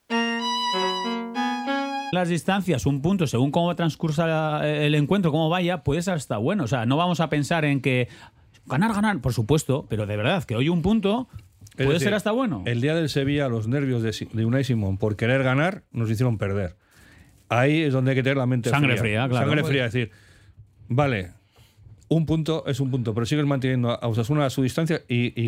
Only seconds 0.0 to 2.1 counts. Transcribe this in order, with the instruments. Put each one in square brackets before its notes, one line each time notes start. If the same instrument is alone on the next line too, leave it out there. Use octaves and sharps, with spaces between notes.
[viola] A#3 [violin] A#5
[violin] B5
[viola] F#3
A#3
[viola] B3 [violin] G#5
[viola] C#4 [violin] G#5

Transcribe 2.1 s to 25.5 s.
las distancias, un punto, según cómo transcursa el encuentro, cómo vaya, puede ser hasta bueno. O sea, no vamos a pensar en que ganar, ganar, por supuesto, pero de verdad, que hoy un punto puede decir, ser hasta bueno. El día del Sevilla, los nervios de, Si- de Unai Simón por querer ganar nos hicieron perder. Ahí es donde hay que tener la mente Sangre fría, claro. Sangre fría, es decir, vale, un punto es un punto, pero sigues manteniendo a Osasuna a su distancia y, y